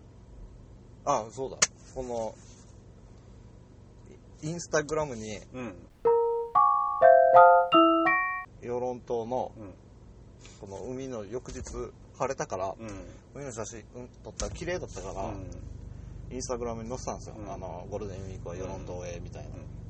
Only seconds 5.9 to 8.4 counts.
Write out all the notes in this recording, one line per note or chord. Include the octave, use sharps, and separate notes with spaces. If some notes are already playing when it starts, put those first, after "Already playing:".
A#4 A#5
F#5 G#5 C#6 D6
C5 E5 F5 G6
C5 F5 F#5 A5 D#6 F6
E4 E5 D#6 E6 F7
F#5 C#6 A#6 D7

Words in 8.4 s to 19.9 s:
養老島の、うん。この海の翌日、晴れたから、うん。海の写真、うん、撮ったら綺麗だったから、うん。インスタグラムに載せたんですよ。うん。あの、ゴールデンウィークは与論島へ、みたいな。